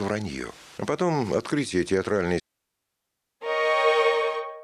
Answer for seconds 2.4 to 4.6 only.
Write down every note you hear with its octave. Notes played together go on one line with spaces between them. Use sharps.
A#4 C#5 D#5 G5 C#6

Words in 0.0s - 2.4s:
вранье. А потом открытие театральной